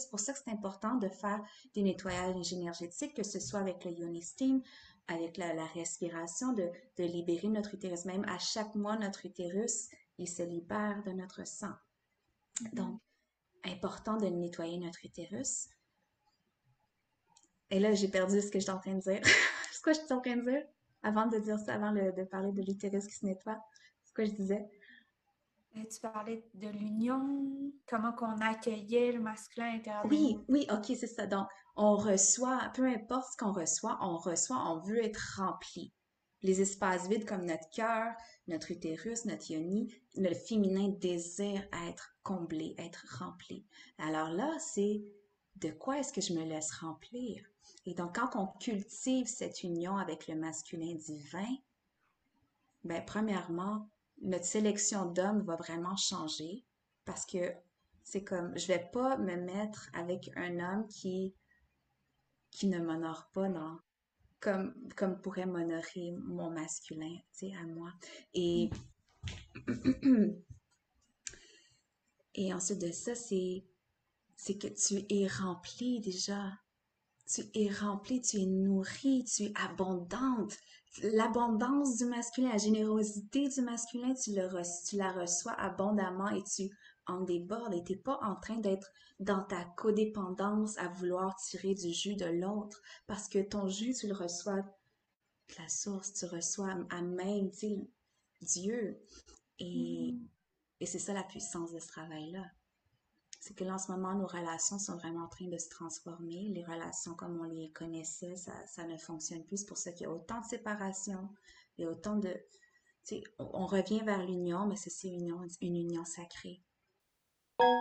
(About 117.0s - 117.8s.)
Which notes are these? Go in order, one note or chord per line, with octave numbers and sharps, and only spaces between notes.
B3 F#5 A#5 G#6